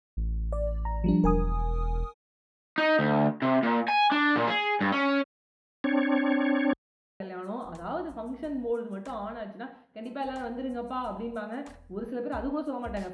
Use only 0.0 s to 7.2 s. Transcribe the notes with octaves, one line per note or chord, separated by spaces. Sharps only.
A1
D5
A#5
F3 G3 D4
E1 A#4 G#5 D#6
D#4
D2
C3
A#2
G#5
D4
A#2
G#4
G2
C#4
C4 D4 C#5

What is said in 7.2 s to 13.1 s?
கல்யாணம் அதாவது ஃபங்க்ஷன் மோடு மட்டும் ஆன் ஆச்சுன்னா கண்டிப்பாக எல்லாரும் வந்துருங்கப்பா அப்படிம்பாங்க. ஒரு சில பேர் அது கூட சொல்ல மாட்டாங்க.